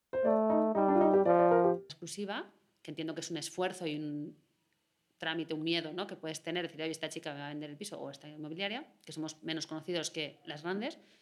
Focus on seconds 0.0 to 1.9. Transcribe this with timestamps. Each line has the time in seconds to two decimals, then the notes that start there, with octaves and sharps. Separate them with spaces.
0.13 C5
0.25 A3 D5
0.50 D#4
0.75 G3 D#4
0.88 D4
0.95 F4
1.01 D#4
1.13 G4
1.25 F3 D5
1.39 D5
1.51 A#4
1.64 G4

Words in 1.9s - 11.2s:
exclusiva, que entiendo que es un esfuerzo y un, trámite, un miedo ¿no? que puedes tener, decir, oye, esta chica me va a vender el piso o esta inmobiliaria, que somos menos conocidos que las grandes,